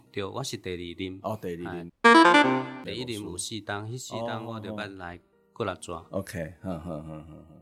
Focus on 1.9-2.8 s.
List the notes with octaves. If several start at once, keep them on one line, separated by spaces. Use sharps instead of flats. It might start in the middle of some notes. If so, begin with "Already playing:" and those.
A#3
E4
F3
D4
C3